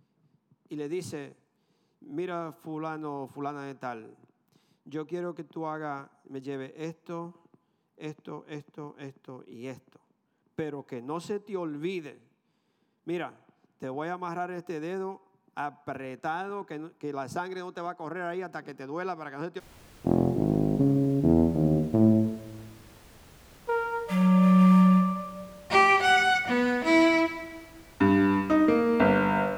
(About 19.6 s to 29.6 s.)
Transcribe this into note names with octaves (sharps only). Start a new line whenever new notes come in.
F1
G#1
C#3
E2
D#2
A2
A#4
F#3 D5
G4
F#5
B3
E4
G2
D#4
A#3
G1